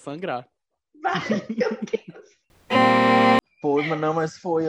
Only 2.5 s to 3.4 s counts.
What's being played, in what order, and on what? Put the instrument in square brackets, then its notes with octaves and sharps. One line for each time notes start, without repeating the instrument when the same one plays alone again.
[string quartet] A#2 G3 A#3 C4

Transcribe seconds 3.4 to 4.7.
Foi, mas não, mas foi.